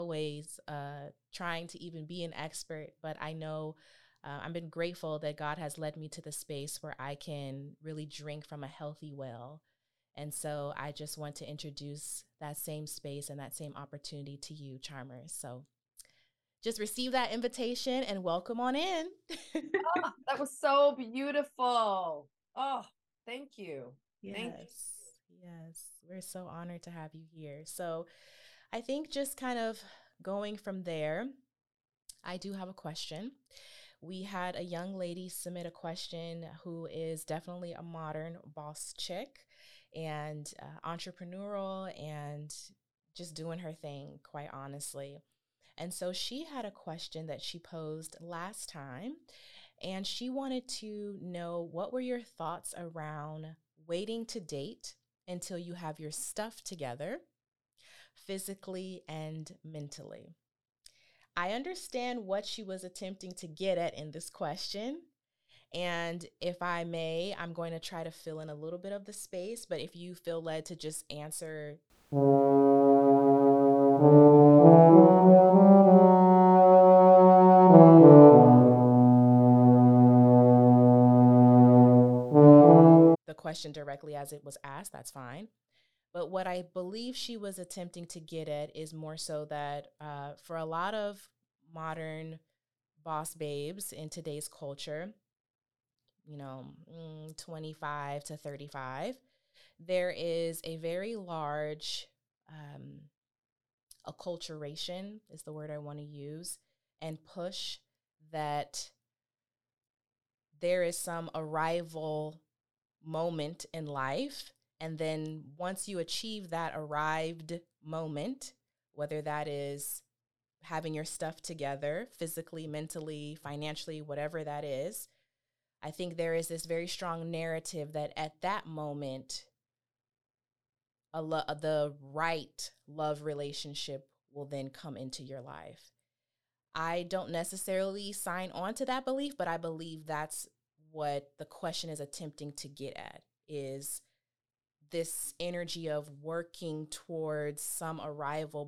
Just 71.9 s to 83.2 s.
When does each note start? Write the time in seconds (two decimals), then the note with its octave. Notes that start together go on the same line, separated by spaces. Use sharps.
72.14 C#3
73.99 D3
74.30 D3
74.60 E3
74.92 F#3
75.22 F#3
75.53 G3
75.84 F#3
77.70 E3
78.01 D3
78.31 B2
78.62 B2
82.33 D3
82.64 E3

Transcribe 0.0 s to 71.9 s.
ways uh, trying to even be an expert, but I know. Uh, I've been grateful that God has led me to the space where I can really drink from a healthy well and so I just want to introduce that same space and that same opportunity to you, Charmers. So just receive that invitation and welcome on in. oh, that was so beautiful. Oh, thank you. Yes. Thank you. Yes. We're so honored to have you here. So I think just kind of going from there, I do have a question we had a young lady submit a question who is definitely a modern boss chick and uh, entrepreneurial and just doing her thing, quite honestly. And so she had a question that she posed last time, and she wanted to know what were your thoughts around waiting to date until you have your stuff together, physically and mentally. I understand what she was attempting to get at in this question. And if I may, I'm going to try to fill in a little bit of the space. But if you feel led to just answer